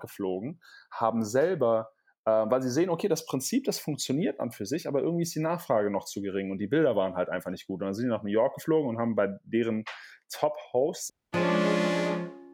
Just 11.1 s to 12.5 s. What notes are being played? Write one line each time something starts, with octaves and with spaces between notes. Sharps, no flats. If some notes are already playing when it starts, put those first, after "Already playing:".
F3 G#3 C#4 D4 F4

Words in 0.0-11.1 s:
geflogen, haben selber weil sie sehen, okay, das Prinzip, das funktioniert an für sich, aber irgendwie ist die Nachfrage noch zu gering und die Bilder waren halt einfach nicht gut. Und dann sind sie nach New York geflogen und haben bei deren Top-Host,